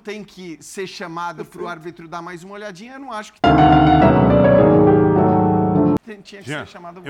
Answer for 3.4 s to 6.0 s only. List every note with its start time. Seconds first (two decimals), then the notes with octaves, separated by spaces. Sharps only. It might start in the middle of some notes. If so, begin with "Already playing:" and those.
3.44 D2 C3 D#3 F5
3.58 F#5
3.72 F5
3.87 F#5
4.01 C#2 B2 F#3 A#3 E5
4.30 D5
4.44 C#5
4.58 G#2 D#3 F#3 A#3 G#4
4.87 G4
5.16 G#2 D#3 F#3 A3 F#4
5.75 D3 F3 A3